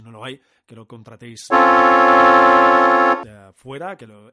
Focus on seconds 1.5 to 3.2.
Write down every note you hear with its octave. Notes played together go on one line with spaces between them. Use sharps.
C4 C#4 F4 A4 C#5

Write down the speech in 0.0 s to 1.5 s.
no lo hay, que lo contratéis